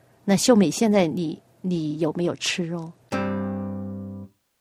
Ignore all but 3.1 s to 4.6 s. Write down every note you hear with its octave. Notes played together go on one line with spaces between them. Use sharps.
G2 G3 C4